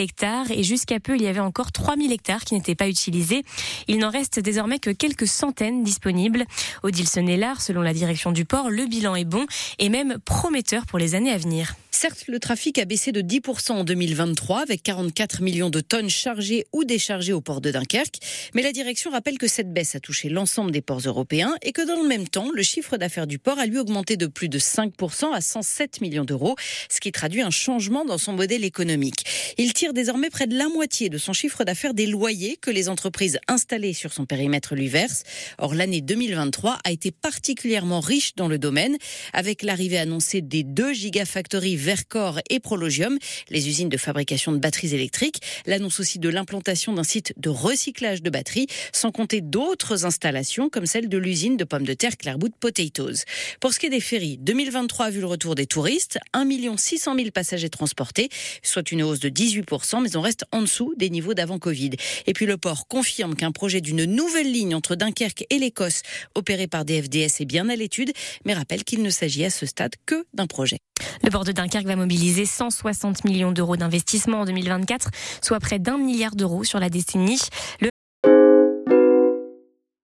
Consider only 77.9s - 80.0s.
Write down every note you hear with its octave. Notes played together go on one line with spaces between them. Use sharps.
C4 D#4 G#4 C5
C4 D#4 F#4 B4